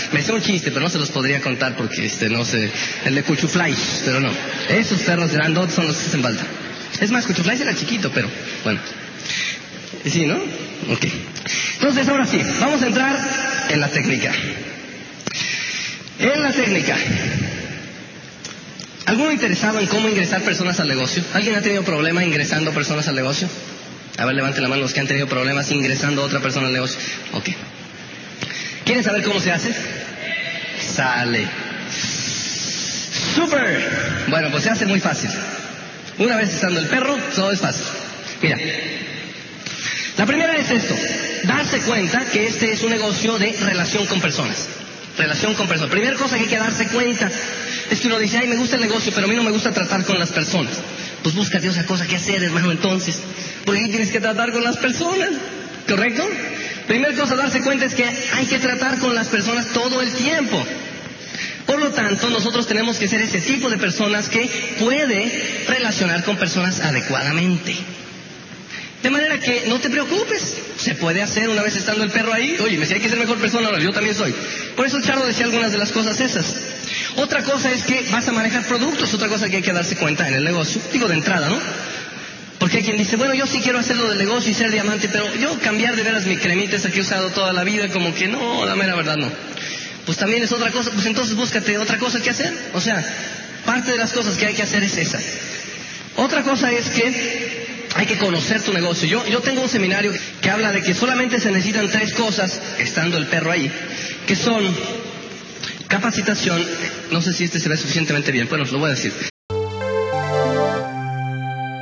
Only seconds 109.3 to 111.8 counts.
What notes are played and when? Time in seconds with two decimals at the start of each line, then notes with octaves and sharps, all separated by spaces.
109.50 G2 A4
109.70 A4
109.81 G2 C5
110.13 D3 G5
110.23 E5
110.33 D5
110.43 C4 E5
110.72 E5
110.76 C3 G5
111.08 C3